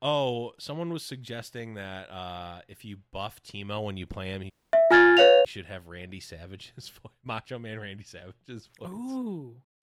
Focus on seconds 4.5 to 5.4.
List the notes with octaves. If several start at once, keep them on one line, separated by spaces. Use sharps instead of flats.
E5
F4 G#5 F6 G#6 A6
B4 C#5 F5 F7